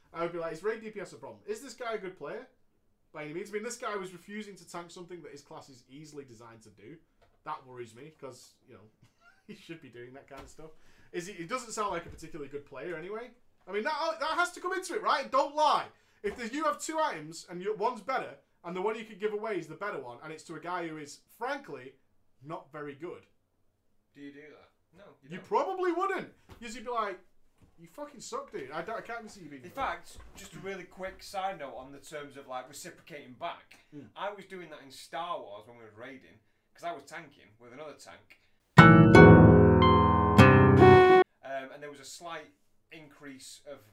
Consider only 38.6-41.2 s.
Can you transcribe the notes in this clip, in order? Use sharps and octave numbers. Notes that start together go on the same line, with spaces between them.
B1 A2 D#3 E3 A#5 E6 F#6
E2 G#2 F#4
C6
G2 C3
F#4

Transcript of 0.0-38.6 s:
I would be like, is raid DPS a problem? Is this guy a good player? By any means, I mean, this guy was refusing to tank something that his class is easily designed to do. That worries me because you know he should be doing that kind of stuff. Is he? He doesn't sound like a particularly good player anyway. I mean, that that has to come into it, right? Don't lie. If you have two items and you, one's better, and the one you could give away is the better one, and it's to a guy who is frankly not very good, Do you do that? No, you, you probably wouldn't. Because you'd be like, "You fucking suck, dude. I, don't, I can't even see you being." In fact, just a really quick side note on the terms of like reciprocating back. Hmm. I was doing that in Star Wars when we were raiding because I was tanking with another tank,